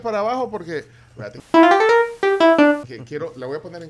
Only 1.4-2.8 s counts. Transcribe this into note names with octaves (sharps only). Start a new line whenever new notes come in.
E4
F4
G4
A4
A#4
G4
E4
D4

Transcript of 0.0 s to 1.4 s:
para abajo porque, espérate